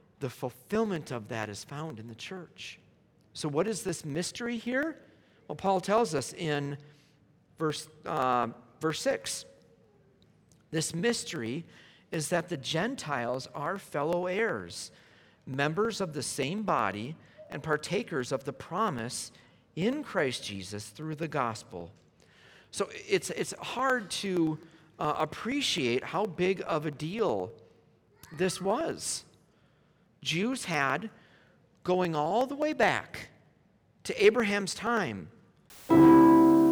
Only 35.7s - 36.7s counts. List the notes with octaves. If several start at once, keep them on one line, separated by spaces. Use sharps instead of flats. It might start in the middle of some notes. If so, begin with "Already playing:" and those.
D2 D3 G3 C4 E4